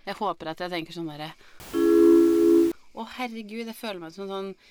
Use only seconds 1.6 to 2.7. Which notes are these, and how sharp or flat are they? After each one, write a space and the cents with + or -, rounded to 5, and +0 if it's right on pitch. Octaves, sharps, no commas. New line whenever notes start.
C#4 +0 E4 +35 G#4 +15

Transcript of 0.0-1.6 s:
Jeg håper at jeg tenker sånn derre